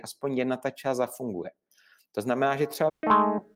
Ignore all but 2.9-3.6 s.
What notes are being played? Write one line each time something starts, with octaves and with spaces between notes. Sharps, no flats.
G#3 A3 D#4